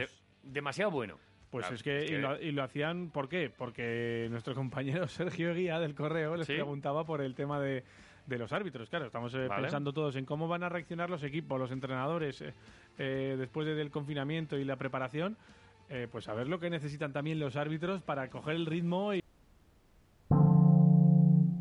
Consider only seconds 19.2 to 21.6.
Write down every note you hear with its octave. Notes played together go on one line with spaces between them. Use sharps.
D3 F3 C4